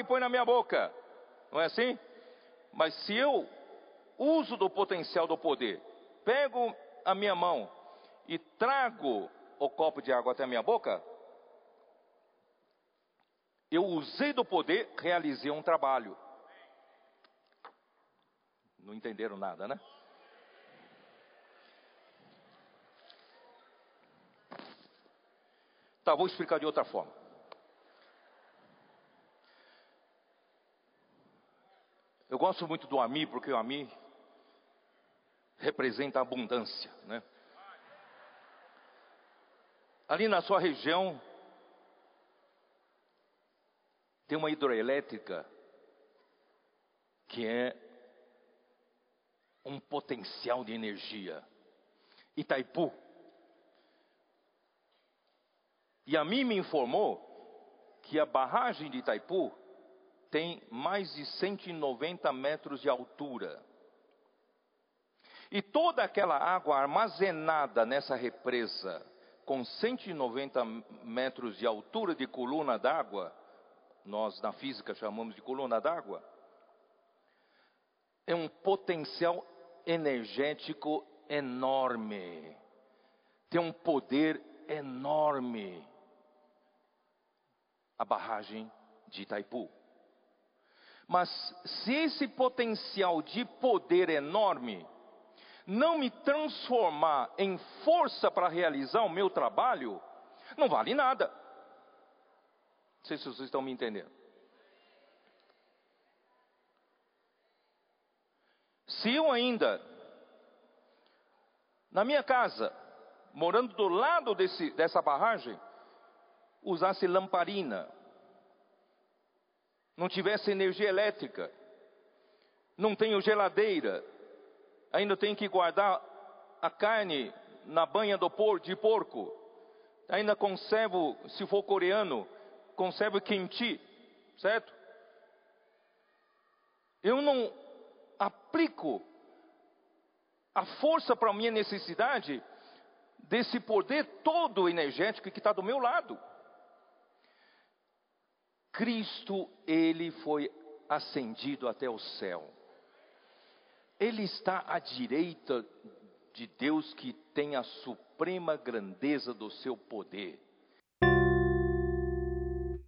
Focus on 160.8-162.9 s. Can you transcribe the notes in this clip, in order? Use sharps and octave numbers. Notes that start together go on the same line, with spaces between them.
C2 F4 F#4 A6